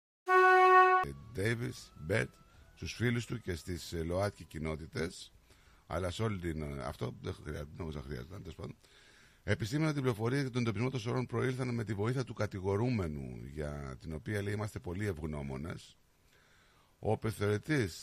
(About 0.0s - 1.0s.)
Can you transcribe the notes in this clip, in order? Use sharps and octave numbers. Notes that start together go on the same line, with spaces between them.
F#4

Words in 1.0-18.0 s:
Ντέιβις, Μπερντ, στους φίλους του και στις ε, ΛΟΑΤΚΙ κοινότητες. Αλλά σε όλη την. ε, Αυτό δεν χρειάζεται, νόμιζα χρειάζεται. τέλος πάντων. Επιστήμονα την πληροφορία και τον εντοπισμό των σωρών προήλθαν με τη βοήθεια του κατηγορούμενου, για την οποία λέει είμαστε πολύ ευγνώμονες. Ο επιθεωρητή